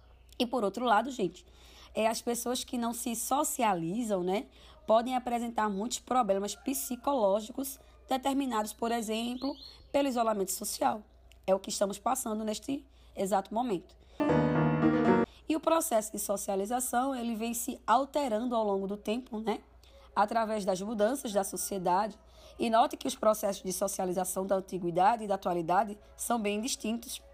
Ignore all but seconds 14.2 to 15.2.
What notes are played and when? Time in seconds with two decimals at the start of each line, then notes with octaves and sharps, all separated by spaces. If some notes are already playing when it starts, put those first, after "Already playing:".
Already playing: G#3 D4 D#4 F4
14.29 D#2 B3
14.55 D#2
14.82 D#3 A#3
14.93 B3
15.05 F#3 A#3